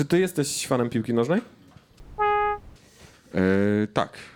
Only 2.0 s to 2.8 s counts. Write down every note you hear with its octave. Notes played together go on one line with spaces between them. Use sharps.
G#4